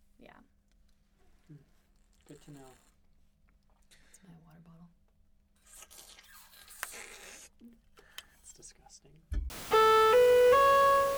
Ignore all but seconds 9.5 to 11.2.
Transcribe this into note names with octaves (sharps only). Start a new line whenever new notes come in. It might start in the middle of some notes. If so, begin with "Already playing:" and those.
A4
B4
C#5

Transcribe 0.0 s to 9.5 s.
Yeah, Good to know. it's my water bottle. It's disgusting.